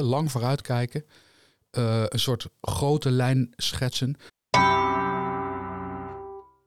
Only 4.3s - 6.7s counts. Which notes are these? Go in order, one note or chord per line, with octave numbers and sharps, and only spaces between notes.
C2 F#2 G4 B5 C#7